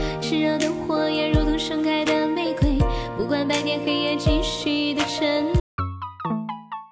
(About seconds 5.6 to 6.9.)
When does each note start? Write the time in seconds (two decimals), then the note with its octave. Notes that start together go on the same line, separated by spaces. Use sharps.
5.78 F#2 C#6 E6
6.02 B5 D#6
6.20 D#6
6.25 E3 A5 C#6
6.30 A3
6.49 G#5 B5
6.72 A5 C#6